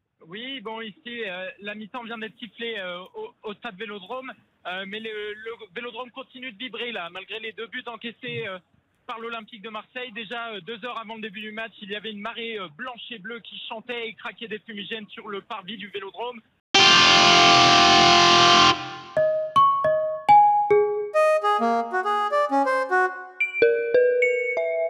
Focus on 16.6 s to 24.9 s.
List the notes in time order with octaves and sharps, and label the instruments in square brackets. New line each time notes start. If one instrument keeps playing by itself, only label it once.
[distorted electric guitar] F4 G4
[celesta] D#5
C#6
D#5
G#5
G#4
[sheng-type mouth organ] D#5
G#4
A#3
F#4
G#4
D5
C#4
C5
F#4
[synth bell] D7
A#4
B4
C#7
E5